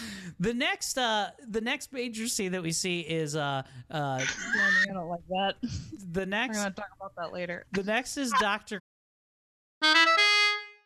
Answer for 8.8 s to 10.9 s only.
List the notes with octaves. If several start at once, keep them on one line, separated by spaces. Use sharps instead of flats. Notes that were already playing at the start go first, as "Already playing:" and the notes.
D#4
E4
E5
G#4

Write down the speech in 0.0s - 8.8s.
the next uh, the next major scene that we see is uh, uh, I don't like that. the next We're gonna talk about that later. The next is Dr.